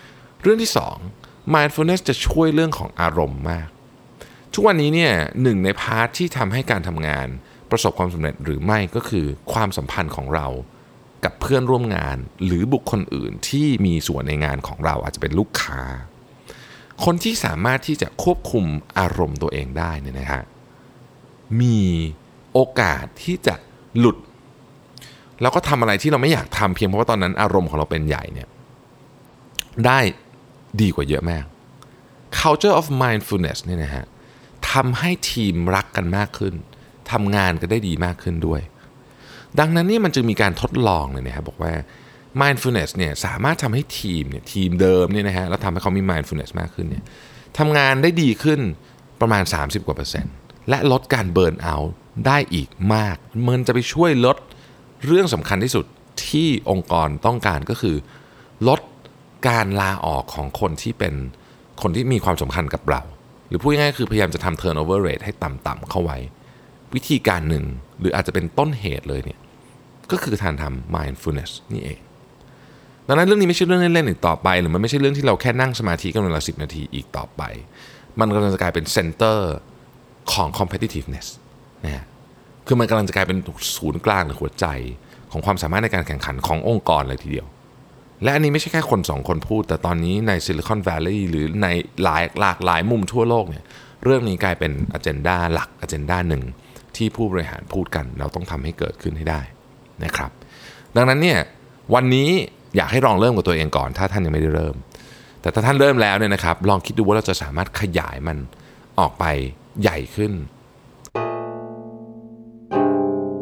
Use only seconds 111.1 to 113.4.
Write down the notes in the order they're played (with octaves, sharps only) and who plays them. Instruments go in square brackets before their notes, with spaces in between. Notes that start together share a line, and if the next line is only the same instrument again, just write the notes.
[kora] A#2 A3 B4 D#5
G2 C3 G#3 G5